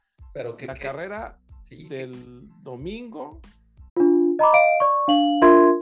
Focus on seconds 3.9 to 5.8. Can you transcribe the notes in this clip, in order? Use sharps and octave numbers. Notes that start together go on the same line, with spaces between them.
D4 F4
D#5 A#5 B5 D6
D#5 F5 D7
D5 C#6
D4 F5 F#7
D4 F4 A#4 E5 C6 G#6